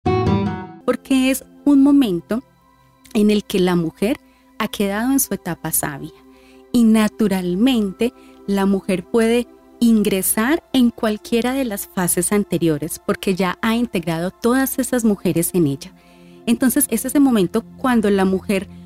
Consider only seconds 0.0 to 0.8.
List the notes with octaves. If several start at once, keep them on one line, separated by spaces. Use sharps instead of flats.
A2 F#4
G3
F#3